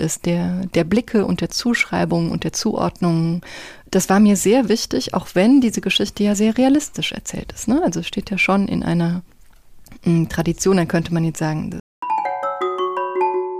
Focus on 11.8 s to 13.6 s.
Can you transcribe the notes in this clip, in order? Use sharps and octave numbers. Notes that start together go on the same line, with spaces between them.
B5
A5
G#5
C#5 F#5
C#5 E6
F#4 D#6
F#4 C#6
C#5 B5
F#4
A5
F#4